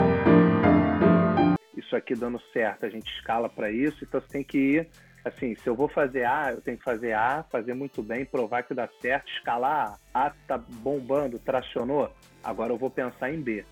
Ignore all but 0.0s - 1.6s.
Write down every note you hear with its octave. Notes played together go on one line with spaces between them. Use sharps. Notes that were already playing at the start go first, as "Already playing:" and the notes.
Already playing: F2 C3 G3 A#3 G5
A2 F3 A#3 D4
F2 D3 A3 D4 F5
G2 F3 A3
D3 F3 G5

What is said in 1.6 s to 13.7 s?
isso aqui dando certo, a gente escala para isso, então você tem que ir assim, se eu vou fazer A, eu tenho que fazer A, fazer muito bem, provar que dá certo, escalar A. Tá bombando, tracionou, agora eu vou pensar em B.